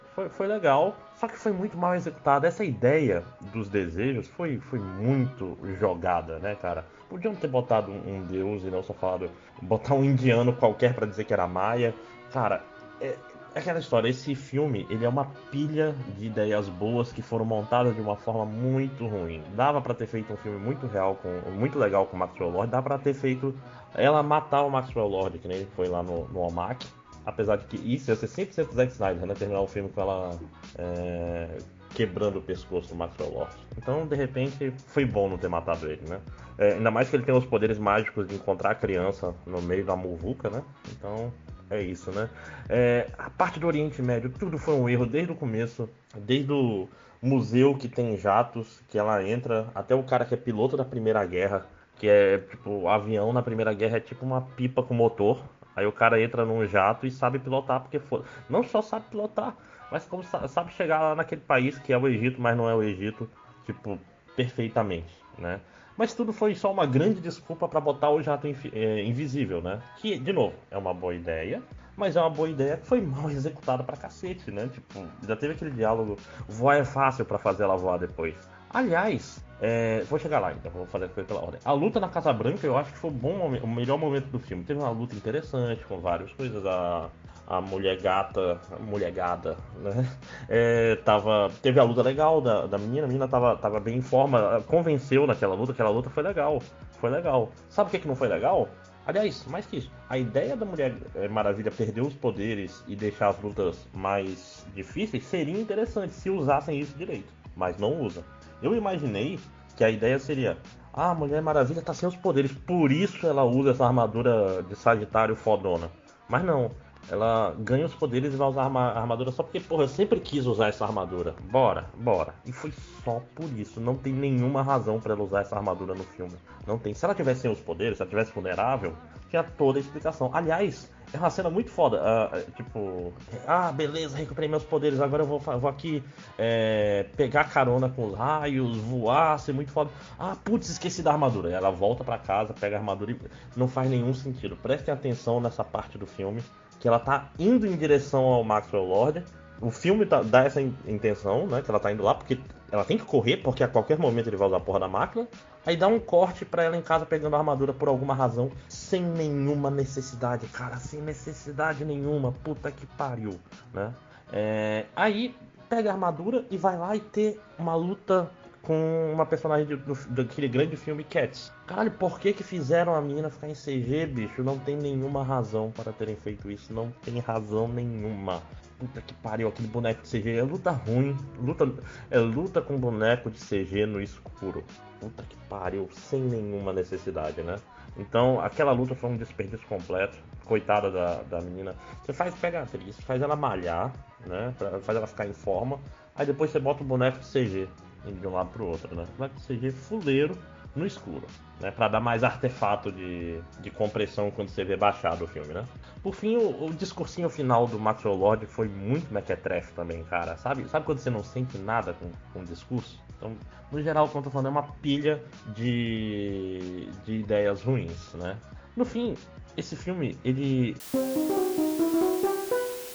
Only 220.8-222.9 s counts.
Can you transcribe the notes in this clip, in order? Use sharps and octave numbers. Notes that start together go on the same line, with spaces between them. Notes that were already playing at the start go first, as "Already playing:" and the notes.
C4
D#4
G4
F#4
D#4
E4
E4
F#4
G4
B4